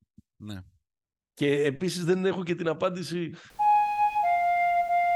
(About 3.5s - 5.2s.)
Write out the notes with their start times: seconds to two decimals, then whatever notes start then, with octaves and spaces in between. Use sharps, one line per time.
3.59 G#5
4.23 F5
4.88 F5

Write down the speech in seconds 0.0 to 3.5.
Ναι. Και επίσης δεν έχω και την απάντηση